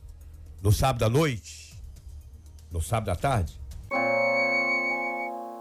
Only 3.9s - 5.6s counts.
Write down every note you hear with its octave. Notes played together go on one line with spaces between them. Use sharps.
A#2 C4 C#5 C#7
G#5